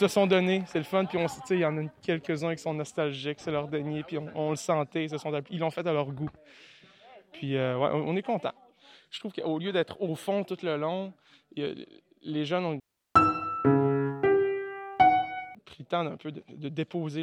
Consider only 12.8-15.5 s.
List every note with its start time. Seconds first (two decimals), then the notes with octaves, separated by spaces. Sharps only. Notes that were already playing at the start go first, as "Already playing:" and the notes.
13.16 E6
13.65 C#3
14.23 G4
15.00 F#5